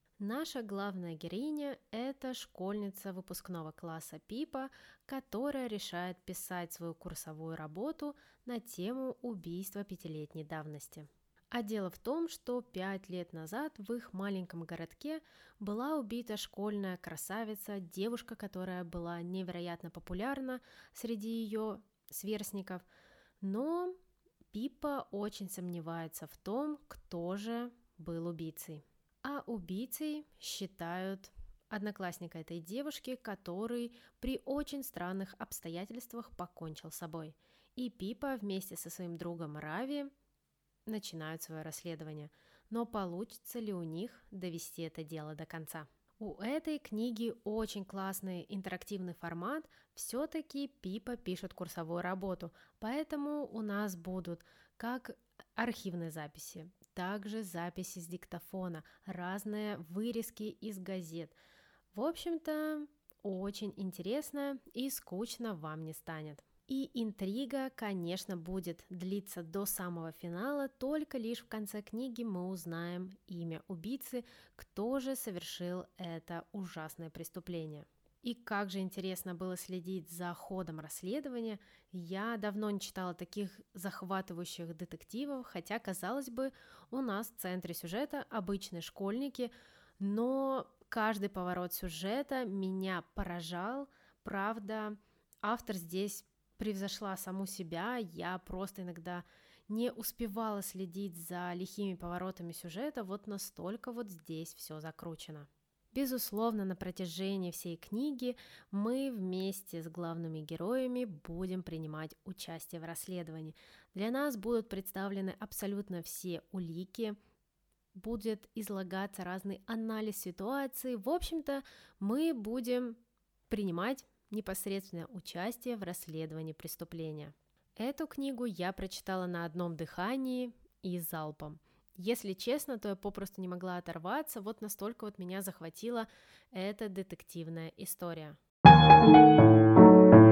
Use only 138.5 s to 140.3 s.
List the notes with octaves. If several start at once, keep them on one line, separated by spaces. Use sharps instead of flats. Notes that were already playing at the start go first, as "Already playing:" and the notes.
D#2 G#5
G#5
D#3 A3
F#5
A2
F#3 A3 D#4
A2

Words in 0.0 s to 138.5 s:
Наша главная героиня– это школьница выпускного класса Пипа, которая решает писать свою курсовую работу на тему убийства пятилетней давности– а дело в том, что пять лет назад в их маленьком городке была убита школьная красавица, девушка, которая была невероятно популярна среди ее сверстников, но Пипа очень сомневается в том, кто же был убийцей. А убийцей считают одноклассника этой девушки, который при очень странных обстоятельствах покончил с собой. И Пипа вместе со своим другом Рави начинают свое расследование, но получится ли у них довести это дело до конца? У этой книги очень классный интерактивный формат, все-таки Пипа пишет курсовую работу, поэтому у нас будут как архивные записи, также записи с диктофона, разные вырезки из газет. В общем-то, очень интересно и скучно вам не станет. И интрига, конечно, будет длиться до самого финала, только лишь в конце книги мы узнаем имя убийцы, кто же совершил это ужасное преступление. И как же интересно было следить за ходом расследования. Я давно не читала таких захватывающих детективов, хотя, казалось бы, у нас в центре сюжета обычные школьники, но каждый поворот сюжета меня поражал. Правда, автор здесь превзошла саму себя, я просто иногда не успевала следить за лихими поворотами сюжета, вот настолько вот здесь все закручено. Безусловно, на протяжении всей книги мы вместе с главными героями будем принимать участие в расследовании. Для нас будут представлены абсолютно все улики, будет излагаться разный анализ ситуации. В общем-то, мы будем принимать непосредственное участие в расследовании преступления. Эту книгу я прочитала на одном дыхании и залпом. Если честно, то я попросту не могла оторваться, вот настолько вот меня захватила эта детективная история.